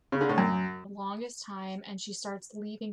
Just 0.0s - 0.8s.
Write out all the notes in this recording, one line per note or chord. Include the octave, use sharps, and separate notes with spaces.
C#3
D3
A2
F#2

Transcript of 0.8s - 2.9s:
longest time, and she starts leaving